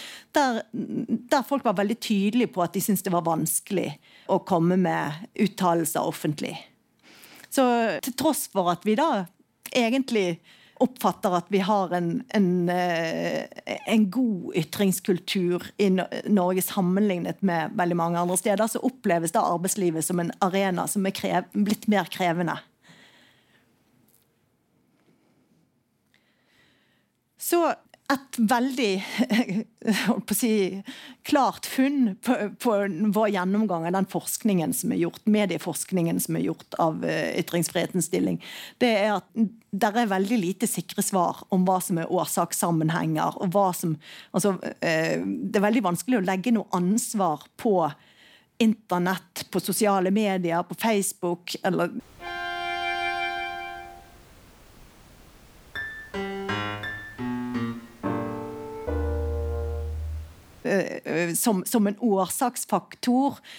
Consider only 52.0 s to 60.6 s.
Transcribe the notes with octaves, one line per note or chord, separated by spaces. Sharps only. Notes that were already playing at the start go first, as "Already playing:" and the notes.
F4 G5
A6
G3
G#2
A6
B2
A#2
G2 A#2 A4
D#2 A#2 D4 B4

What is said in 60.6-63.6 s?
eh, som, som, en årsaksfaktor